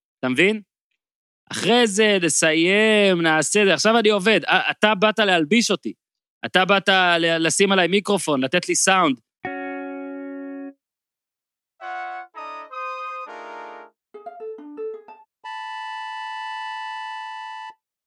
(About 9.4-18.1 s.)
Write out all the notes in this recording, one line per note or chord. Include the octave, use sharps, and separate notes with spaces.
C#4 F#4
F4 C#5 E5 F#5
D4 E4 A4 D#5 A#5 D#6
C5 D#6
A3 D4 D#4 F4 G#4 A#4
G#4
F5
A4
D4
A4
G#4
A5
A5 B5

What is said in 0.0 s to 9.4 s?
אתה מבין? אחרי זה, נסיים, נעשה זה, עכשיו אני עובד. אתה באת להלביש אותי. אתה באת לשים עליי מיקרופון, לתת לי סאונד.